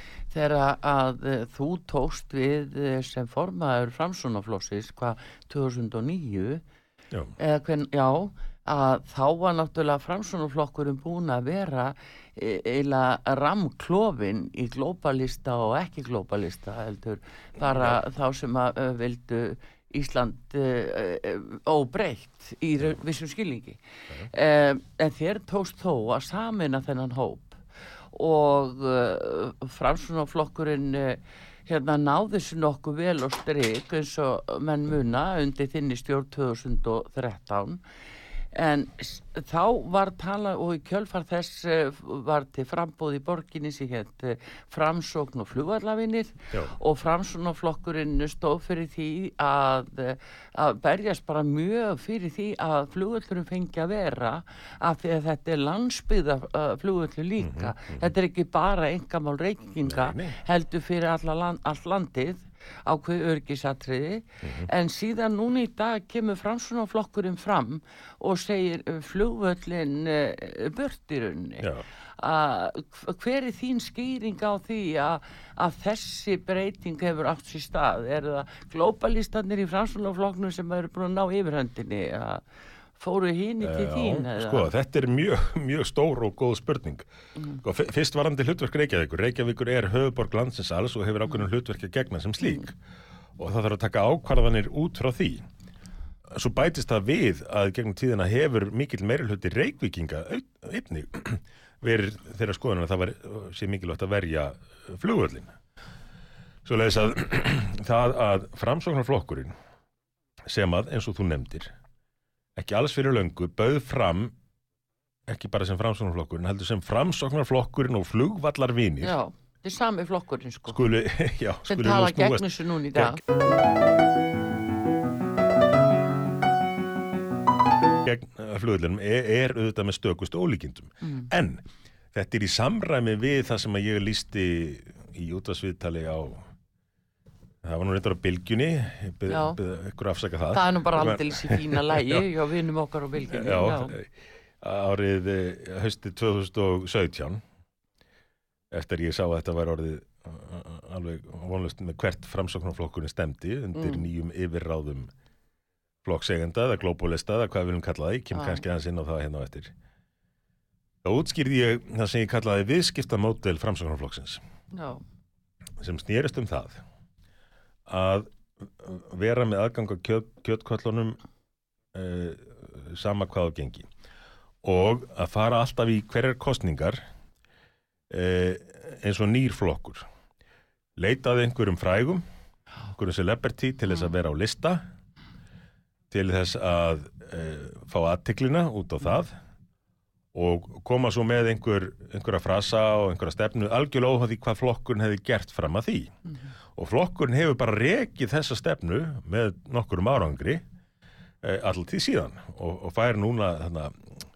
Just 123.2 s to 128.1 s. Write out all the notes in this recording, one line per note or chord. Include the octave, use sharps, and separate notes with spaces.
C#3 B4
C#5
E3
E5
F#5
A2 G#5
E5
E3 D5
E5
E3 F#5
E3
A2
A2
A2
E3
B2
F#3
F#3 E5
E5
B2
D5
C#3 E5
F#3
C#3
F#3
F#3 F#5
F#3
F#3
F#3
F#3
B2
B2 B5
B5
B2 G#5
A5
E3 A5